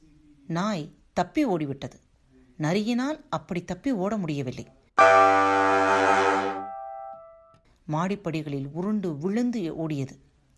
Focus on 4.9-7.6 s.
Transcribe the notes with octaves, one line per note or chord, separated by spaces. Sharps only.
G2 E5 G5 D6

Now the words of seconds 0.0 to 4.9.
நாய் தப்பி ஓடிவிட்டது. நரியினால் அப்படி தப்பி ஓட முடியவில்லை.